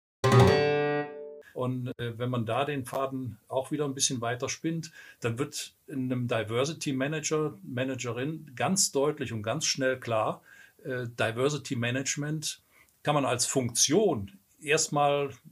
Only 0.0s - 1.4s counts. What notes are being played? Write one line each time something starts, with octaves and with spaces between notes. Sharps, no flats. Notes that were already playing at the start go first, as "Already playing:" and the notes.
C3
B2
F#2
D3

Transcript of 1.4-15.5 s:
Und äh, wenn man da den Faden auch wieder ein bisschen weiter spinnt, dann wird einem Diversity Manager, Managerin ganz deutlich und ganz schnell klar, äh, Diversity Management kann man als Funktion erstmal,